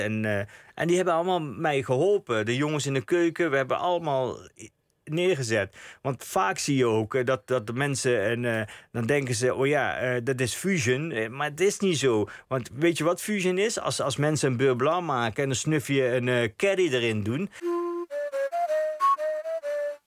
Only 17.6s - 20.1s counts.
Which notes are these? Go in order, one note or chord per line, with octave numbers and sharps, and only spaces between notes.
F4
D5
C#5
F5
D#5
C#6
D#5
E5
D5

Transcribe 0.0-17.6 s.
En, uh, en die hebben allemaal mij geholpen. De jongens in de keuken, we hebben allemaal neergezet. Want vaak zie je ook dat, dat de mensen... En, dan denken ze, oh ja, dat is fusion. maar het is niet zo. Want weet je wat fusion is? Als, als mensen een beurre blanc maken... en dan snuf je een curry erin doen...